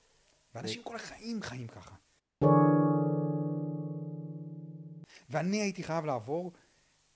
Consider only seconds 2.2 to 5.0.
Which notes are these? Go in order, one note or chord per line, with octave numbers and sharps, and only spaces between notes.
D3 E3 G#4 A#4 C#5 D5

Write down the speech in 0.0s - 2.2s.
ואנשים כל החיים חיים ככה.